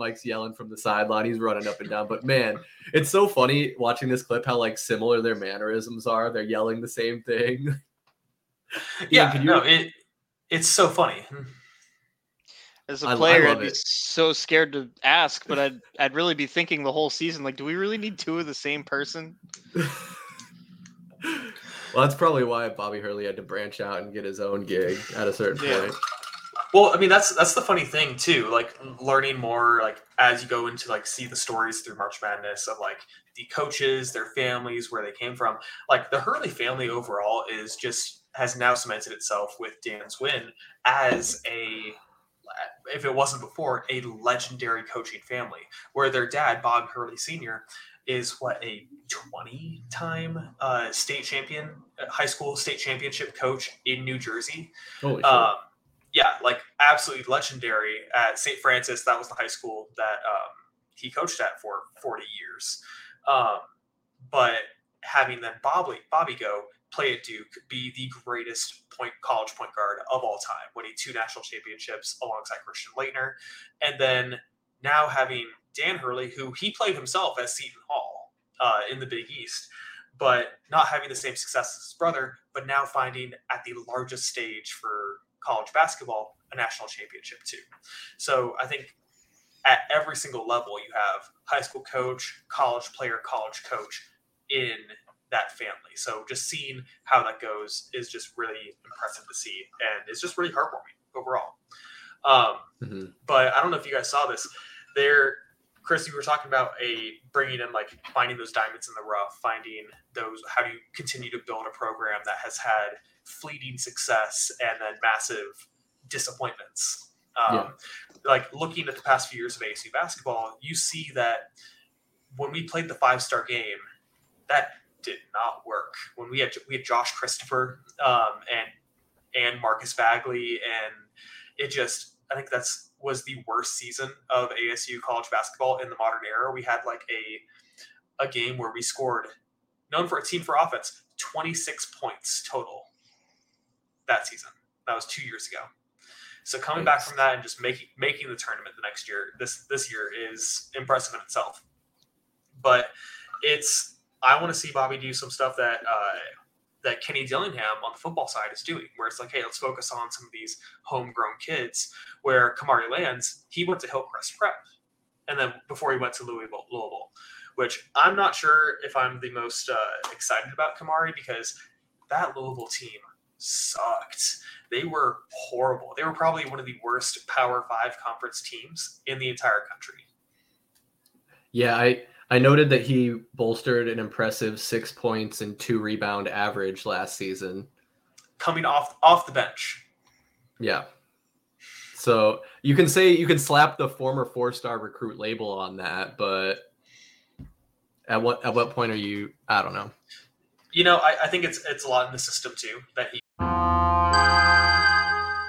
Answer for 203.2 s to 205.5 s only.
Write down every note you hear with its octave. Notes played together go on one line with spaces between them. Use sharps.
E2 F3
G#4 G6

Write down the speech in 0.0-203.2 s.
Mike's yelling from the sideline. He's running up and down. But man, it's so funny watching this clip how like similar their mannerisms are. They're yelling the same thing. yeah, you... no, it it's so funny. As a player, I'd be it. so scared to ask, but I'd I'd really be thinking the whole season, like, do we really need two of the same person? well, that's probably why Bobby Hurley had to branch out and get his own gig at a certain yeah. point. Well, I mean that's that's the funny thing too. Like learning more, like as you go into like see the stories through March Madness of like the coaches, their families, where they came from. Like the Hurley family overall is just has now cemented itself with Dan's win as a if it wasn't before, a legendary coaching family where their dad, Bob Hurley Sr., is what a 20 time uh, state champion, uh, high school state championship coach in New Jersey. Holy um, yeah, like absolutely legendary at St. Francis. That was the high school that um, he coached at for 40 years. Um, but having then Bobby, Bobby go play at Duke, be the greatest point college point guard of all time, winning two national championships alongside Christian Laettner, and then now having Dan Hurley, who he played himself as Seton Hall uh, in the Big East, but not having the same success as his brother, but now finding at the largest stage for college basketball a national championship too. So I think at every single level you have high school coach, college player, college coach in that family. So just seeing how that goes is just really impressive to see, and it's just really heartwarming overall. Um, mm-hmm. But I don't know if you guys saw this. There, Chris, you were talking about a bringing in like finding those diamonds in the rough, finding those. How do you continue to build a program that has had fleeting success and then massive disappointments? Um, yeah. Like looking at the past few years of ASU basketball, you see that when we played the five star game, that did not work. When we had we had Josh Christopher um, and and Marcus Bagley, and it just I think that's was the worst season of ASU college basketball in the modern era. We had like a a game where we scored known for a team for offense 26 points total that season. That was two years ago. So coming back from that and just making making the tournament the next year, this this year is impressive in itself. But it's I want to see Bobby do some stuff that uh, that Kenny Dillingham on the football side is doing, where it's like, hey, let's focus on some of these homegrown kids. Where Kamari Lands, he went to Hillcrest Prep, and then before he went to Louisville, Louisville, which I'm not sure if I'm the most uh, excited about Kamari because that Louisville team sucked. They were horrible. They were probably one of the worst Power Five conference teams in the entire country. Yeah, I I noted that he bolstered an impressive six points and two rebound average last season. Coming off off the bench. Yeah. So you can say you can slap the former four star recruit label on that, but at what at what point are you I don't know you know, I, I, think it's it's a lot in the system too that he